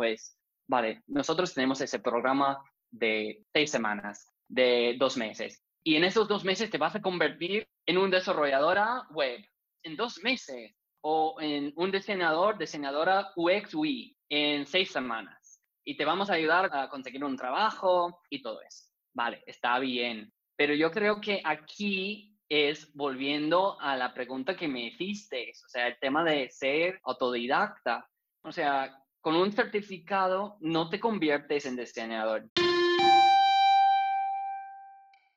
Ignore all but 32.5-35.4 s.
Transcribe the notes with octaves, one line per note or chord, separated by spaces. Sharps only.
F4
G5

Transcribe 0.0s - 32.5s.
Es, vale, nosotros tenemos ese programa de seis semanas, de dos meses. Y en esos dos meses te vas a convertir en un desarrolladora web. En dos meses. O en un diseñador, diseñadora UX UI en seis semanas. Y te vamos a ayudar a conseguir un trabajo y todo eso. Vale, está bien. Pero yo creo que aquí es volviendo a la pregunta que me hiciste, o sea, el tema de ser autodidacta. O sea, con un certificado no te conviertes en diseñador.